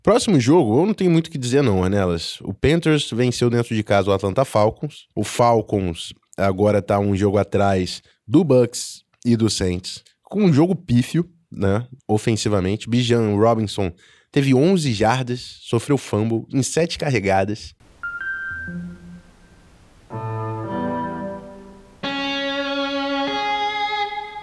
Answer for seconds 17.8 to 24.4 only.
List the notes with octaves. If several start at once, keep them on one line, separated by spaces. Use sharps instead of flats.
F6
G6
E2
F3
A2
E2 G3
C#4
G#4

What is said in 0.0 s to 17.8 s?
Próximo jogo, eu não tenho muito o que dizer não, Anelas. O Panthers venceu dentro de casa o Atlanta Falcons. O Falcons agora tá um jogo atrás do Bucks e do Saints. Com um jogo pífio, né, ofensivamente. Bijan Robinson teve 11 jardas, sofreu fumble em 7 carregadas.